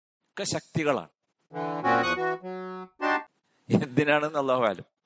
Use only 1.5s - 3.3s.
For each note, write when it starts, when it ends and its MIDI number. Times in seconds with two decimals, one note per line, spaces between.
1.52 1.80 50
1.52 1.80 52
1.83 2.02 46
1.83 2.02 60
1.83 2.02 61
1.83 2.02 66
2.03 2.13 40
2.03 2.13 53
2.03 2.13 85
2.03 2.13 87
2.03 2.13 90
2.17 2.34 52
2.17 2.34 66
2.43 2.83 54
3.02 3.16 62
3.02 3.16 63
3.02 3.16 66
3.02 3.16 67
3.02 3.16 81
3.02 3.16 84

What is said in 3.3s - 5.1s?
എന്തിനാണെന്ന് അള്ളാഹുവാലും